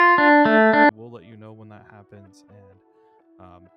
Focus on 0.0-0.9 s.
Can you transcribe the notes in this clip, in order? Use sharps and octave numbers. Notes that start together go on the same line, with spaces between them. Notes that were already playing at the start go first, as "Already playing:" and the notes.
Already playing: F4
D4
A3
D4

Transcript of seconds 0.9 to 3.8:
will let you know when that happens. And um,